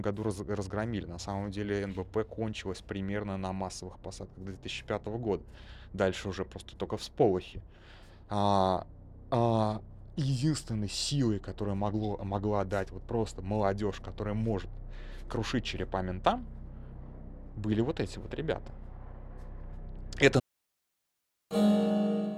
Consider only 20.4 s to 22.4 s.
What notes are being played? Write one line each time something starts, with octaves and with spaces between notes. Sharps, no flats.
F#2 D#3 G#3 D4